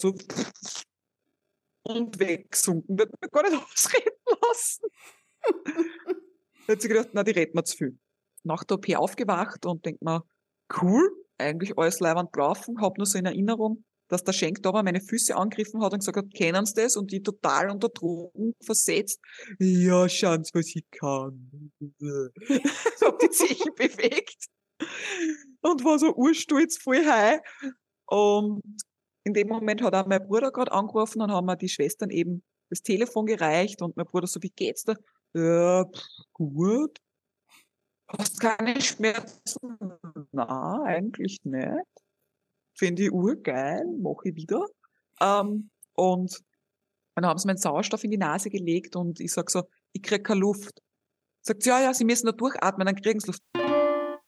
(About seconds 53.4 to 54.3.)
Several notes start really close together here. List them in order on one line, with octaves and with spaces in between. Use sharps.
F4 D5 C#4 D4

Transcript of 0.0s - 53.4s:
So und weggesunken. Wird mir gar nicht ausreden lassen. da hat sie gedacht, na, die reden mir zu viel. Nach der OP aufgewacht und denkt mir, cool, eigentlich alles leibend gelaufen, hab nur so in Erinnerung, dass der Schenk da meine Füße angegriffen hat und gesagt hat, kennen Sie das? Und die total unter Drogen versetzt. Ja, schauen Sie, was ich kann. ich hab die Zeche bewegt und war so urstolz, voll high. Und in dem Moment hat auch mein Bruder gerade angerufen und haben mir die Schwestern eben das Telefon gereicht und mein Bruder so, wie geht's da? Ja, pff, gut. Hast keine Schmerzen? Na, eigentlich nicht. Finde ich urgeil, mache ich wieder. Ähm, und dann haben sie meinen Sauerstoff in die Nase gelegt und ich sag so, ich krieg keine Luft. Sagt sie, ja, ja, sie müssen nur durchatmen, dann kriegen sie Luft.